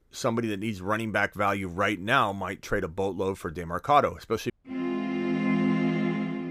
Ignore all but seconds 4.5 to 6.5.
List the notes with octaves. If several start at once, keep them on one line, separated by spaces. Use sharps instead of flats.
E3 G#3 C4 F4